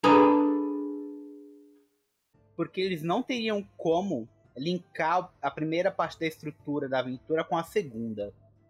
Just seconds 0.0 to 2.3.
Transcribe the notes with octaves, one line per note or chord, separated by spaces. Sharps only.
D4 G#4 A4 B4 G#5 A#5